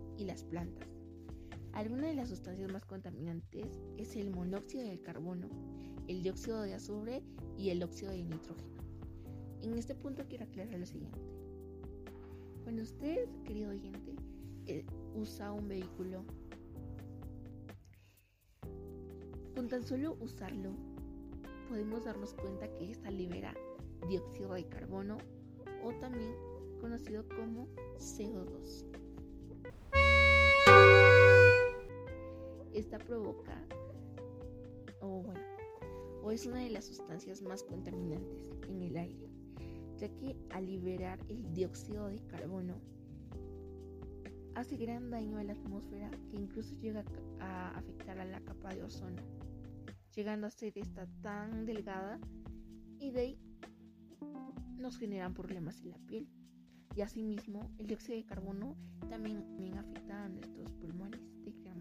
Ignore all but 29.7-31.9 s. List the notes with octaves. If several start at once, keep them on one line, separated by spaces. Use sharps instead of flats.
D#2 C#5
G2 G4 B4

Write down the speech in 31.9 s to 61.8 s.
Esta provoca o bueno, o es una de las sustancias más contaminantes en el aire, ya que al liberar el dióxido de carbono hace gran daño a la atmósfera que incluso llega a afectar a la capa de ozono, llegando a ser esta tan delgada y de ahí nos generan problemas en la piel. Y asimismo, el dióxido de carbono también, también afecta a nuestros pulmones de gran